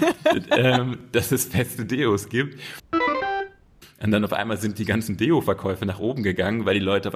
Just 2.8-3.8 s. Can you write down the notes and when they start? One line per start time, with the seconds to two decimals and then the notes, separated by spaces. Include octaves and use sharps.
2.93 E4
3.00 B4
3.07 D4
3.15 C5
3.22 G4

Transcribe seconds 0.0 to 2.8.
ähm, dass es feste Deos gibt.